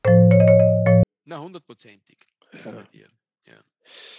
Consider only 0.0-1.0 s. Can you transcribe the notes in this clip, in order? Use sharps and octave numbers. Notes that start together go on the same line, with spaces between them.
A2 F3 C5
C#5
D#5
C#5
D#5
A2 F3 C#5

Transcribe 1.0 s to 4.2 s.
Na, hundertprozentig. Ja. ja.